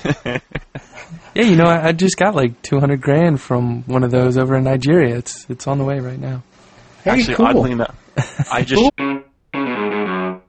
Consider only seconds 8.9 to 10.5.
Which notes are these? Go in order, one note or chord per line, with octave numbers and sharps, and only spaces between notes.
C#3
C#3
B2
G#2
G#2
F#2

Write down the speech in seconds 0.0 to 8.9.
Ah. Yeah, you know, I, I just got like 200 grand from one of those over in Nigeria. It's it's on the way right now. Hey, actually, cool. oddly enough, I just Cool.